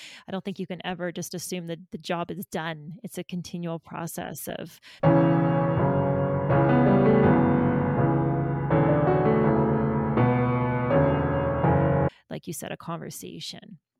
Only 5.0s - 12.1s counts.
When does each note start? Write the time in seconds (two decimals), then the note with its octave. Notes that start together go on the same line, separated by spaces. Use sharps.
5.03 E1 E2 C#3 E3 C#4
5.76 G1 F#2 C#3
6.49 C#2 C#3 E3 C#4
6.69 B3
6.86 G3
7.05 A3
7.23 G1 F#2 C#3 E3 B3
7.97 C#2 C#3 E3
8.70 E1 E2 D3 C#4
8.88 D4
9.07 F#4
9.25 A3
9.43 E1 D2 C#3 E3
10.17 C#2 B2 B3
10.90 E1 D2 D3 C#4
11.64 F#1 E2 C#3